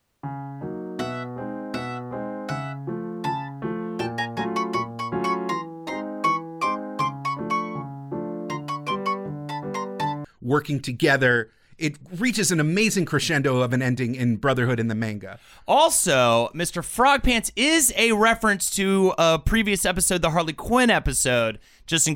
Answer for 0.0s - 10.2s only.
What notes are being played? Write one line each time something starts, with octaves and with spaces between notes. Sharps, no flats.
C#3
F#3 A#3 D#4
B2 E5 F#5
G#3 C4 D#4
B2 E5 F#5
G#3 C4 D#4
C#3 E5 F#5
F3 A3
C#3 A5 B5
F3 A3
A#2 G5 A5
G#5 A#5
F#3 A3 C#4 F4 G#5 A#5
B5 C#6
A#2 B5 C#6
B5 C#6
F#3 A3 C#4 F4
B5 C#6
E3 A#5 C6
G#3 C4 D#4 A#5 C6
E3 B5 C#6
G#3 C4 D#4 C6 D6
C#3 C6 D6
B5 C#6
F3 A3 D4
B5 C#6
C#3
F3 A3 D4
D3 A#5 C6
B5 C#6
G3 B3 C6 D6
B5 C#6
D3
A5 B5
G3 B3
A#5 C6
D3 A5 B5